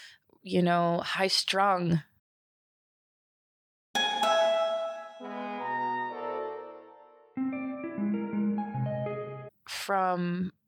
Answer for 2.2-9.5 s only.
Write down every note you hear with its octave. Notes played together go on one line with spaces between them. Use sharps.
G#5
E5
G#3 B3
B2 A#5
E4 F#4 A4 A#4 C5 D5
C4
D5
E4
G#3
A#4
G#3
G#5
C3
D#5
G#4